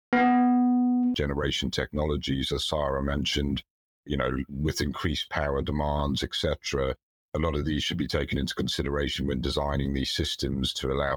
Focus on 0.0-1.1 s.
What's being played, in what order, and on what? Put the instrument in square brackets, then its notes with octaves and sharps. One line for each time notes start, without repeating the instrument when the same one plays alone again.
[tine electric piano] B3